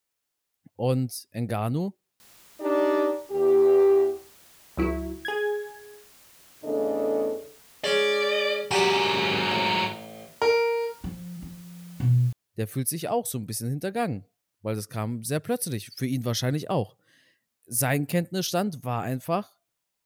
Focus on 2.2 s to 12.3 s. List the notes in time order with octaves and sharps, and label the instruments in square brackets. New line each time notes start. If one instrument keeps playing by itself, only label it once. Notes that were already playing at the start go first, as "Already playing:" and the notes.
[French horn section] D4 D#4 G4 D5
E2 G4
[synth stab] C#2 F#3 E4
G#4 G#6
[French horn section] E2 C#3 A3 D4 A4 D#5
[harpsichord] G#3 C#4 [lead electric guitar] D5
[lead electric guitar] G#2 F#3 [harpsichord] F#4 G4 D5
[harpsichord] A1
[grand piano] A#4
[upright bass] F3
F3
B2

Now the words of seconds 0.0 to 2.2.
Und Engano,